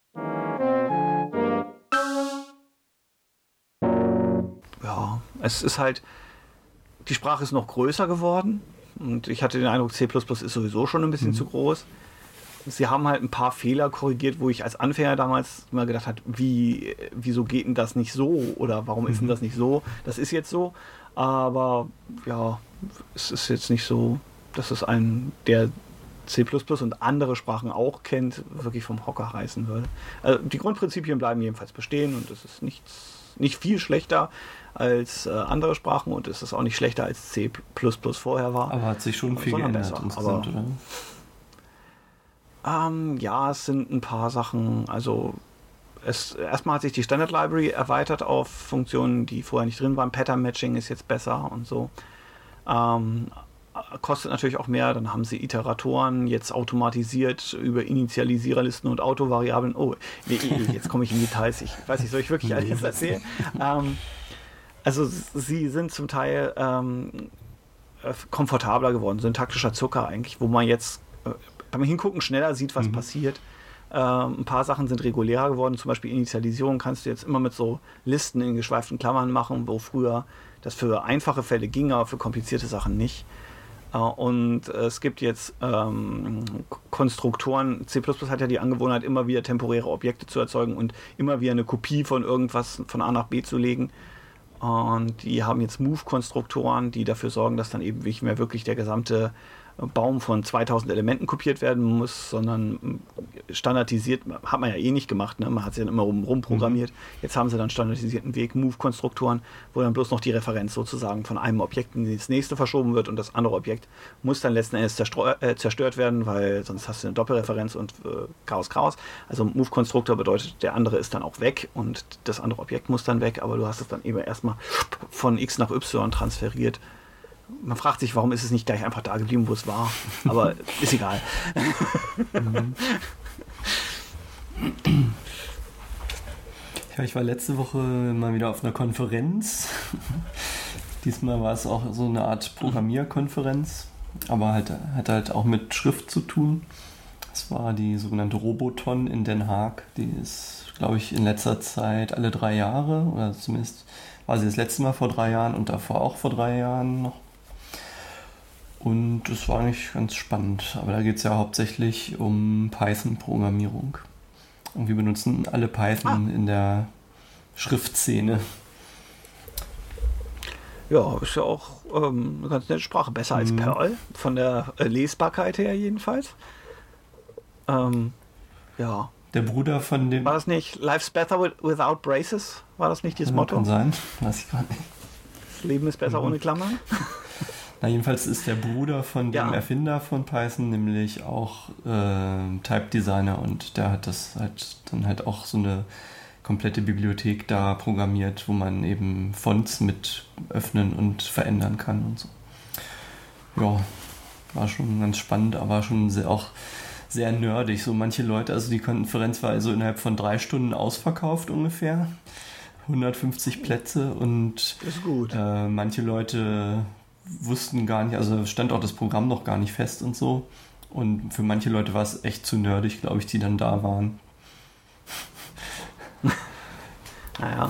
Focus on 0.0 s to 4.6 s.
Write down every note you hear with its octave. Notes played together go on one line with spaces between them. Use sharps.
D#3 E3 F#3 G#3 A#3 C#4
B2 C4
D3 F3 G#5
G2 F3 G#3 A#3
C#4 E6 G6
F#2 A#2 F#3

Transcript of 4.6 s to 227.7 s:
ja, es ist halt, die Sprache ist noch größer geworden und ich hatte den Eindruck, C ist sowieso schon ein bisschen mhm. zu groß sie haben halt ein paar Fehler korrigiert, wo ich als Anfänger damals immer gedacht habe, wie, wieso geht denn das nicht so? Oder warum mhm. ist denn mhm. das nicht so? Das ist jetzt so, aber ja, es ist jetzt nicht so, dass es einen, der C und andere Sprachen auch kennt, wirklich vom Hocker reißen würde. Also die Grundprinzipien bleiben jedenfalls bestehen und es ist nichts, nicht viel schlechter als äh, andere Sprachen und es ist auch nicht schlechter als C vorher war. Aber hat sich schon viel geändert aber? Ähm, ja, es sind ein paar Sachen. Also es, erstmal hat sich die Standard Library erweitert auf Funktionen, die vorher nicht drin waren. Pattern Matching ist jetzt besser und so. Ähm, kostet natürlich auch mehr. Dann haben sie Iteratoren jetzt automatisiert über Initialisiererlisten und Autovariablen. Oh, nee, jetzt komme ich in Details. Ich weiß nicht, soll ich wirklich alles erzählen? ähm, also sie sind zum Teil ähm, äh, komfortabler geworden, syntaktischer Zucker eigentlich, wo man jetzt äh, beim Hingucken schneller sieht, was mhm. passiert. Ähm, ein paar Sachen sind regulärer geworden, zum Beispiel Initialisierung kannst du jetzt immer mit so Listen in geschweiften Klammern machen, wo früher das für einfache Fälle ging, aber für komplizierte Sachen nicht. Äh, und es gibt jetzt ähm, Konstruktoren, C hat ja die Angewohnheit, immer wieder temporäre Objekte zu erzeugen und immer wieder eine Kopie von irgendwas von A nach B zu legen. Und die haben jetzt Move-Konstruktoren, die dafür sorgen, dass dann eben nicht mehr wirklich der gesamte Baum von 2000 Elementen kopiert werden muss, sondern standardisiert, hat man ja eh nicht gemacht, ne? man hat es ja immer rum, rumprogrammiert. Mhm. Jetzt haben sie dann standardisierten Weg, Move-Konstruktoren, wo dann bloß noch die Referenz sozusagen von einem Objekt ins nächste verschoben wird und das andere Objekt muss dann letzten Endes äh, zerstört werden, weil sonst hast du eine Doppelreferenz und äh, Chaos, Chaos. Also Move-Konstruktor bedeutet, der andere ist dann auch weg und das andere Objekt muss dann weg, aber du hast es dann eben erstmal von X nach Y transferiert man fragt sich, warum ist es nicht gleich einfach da geblieben, wo es war. Aber ist egal. Ja, ich war letzte Woche mal wieder auf einer Konferenz. Diesmal war es auch so eine Art Programmierkonferenz, aber halt, hat halt auch mit Schrift zu tun. Es war die sogenannte Roboton in Den Haag. Die ist, glaube ich, in letzter Zeit alle drei Jahre oder zumindest war sie das letzte Mal vor drei Jahren und davor auch vor drei Jahren noch und das war eigentlich ganz spannend. Aber da geht es ja hauptsächlich um Python-Programmierung. Und wir benutzen alle Python ah. in der Schriftszene. Ja, ist ja auch ähm, eine ganz nette Sprache. Besser als mhm. Perl, von der äh, Lesbarkeit her jedenfalls. Ähm, ja. Der Bruder von dem. War das nicht Life's Better Without Braces? War das nicht dieses Motto? Kann sein, weiß ich gar nicht. Das Leben ist besser mhm. ohne Klammern. Na, jedenfalls ist der Bruder von dem ja. Erfinder von Python nämlich auch äh, Type Designer und der hat das halt dann halt auch so eine komplette Bibliothek da programmiert, wo man eben Fonts mit öffnen und verändern kann und so. Ja, war schon ganz spannend, aber schon sehr, auch sehr nerdig. So manche Leute, also die Konferenz war also innerhalb von drei Stunden ausverkauft ungefähr. 150 Plätze und äh, manche Leute wussten gar nicht, also stand auch das Programm noch gar nicht fest und so. Und für manche Leute war es echt zu nerdig, glaube ich, die dann da waren. naja.